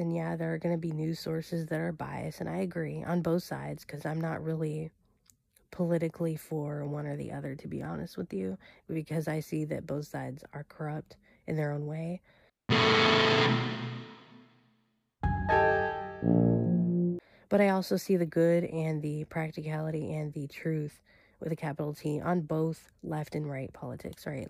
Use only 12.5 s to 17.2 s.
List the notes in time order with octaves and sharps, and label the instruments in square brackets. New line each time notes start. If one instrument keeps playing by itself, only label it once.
[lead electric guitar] B2 A3
[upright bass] F#2 D3 [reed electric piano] G#5
[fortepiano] G4 A4 D#5 [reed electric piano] A5 G#6
[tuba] A#1
F3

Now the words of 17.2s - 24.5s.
But I also see the good and the practicality and the truth with a capital T on both left and right politics, right?